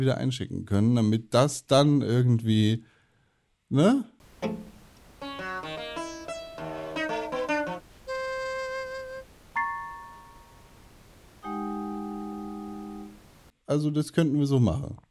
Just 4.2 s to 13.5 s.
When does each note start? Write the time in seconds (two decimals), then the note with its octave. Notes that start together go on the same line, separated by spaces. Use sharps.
4.43 A#1 F3 G#3 A3
5.22 C#4
5.39 F#3
5.63 D#3
5.77 A#3
5.96 E4
6.28 E5
6.58 D#2
6.96 D#4
7.09 A3
7.32 B3
7.49 D4
7.67 F3
8.07 C5
9.56 A#5 C#6 A6 C7
11.43 G#3 D#4 G4 F#5 G5 D#6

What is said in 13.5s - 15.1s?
Also das könnten wir so machen.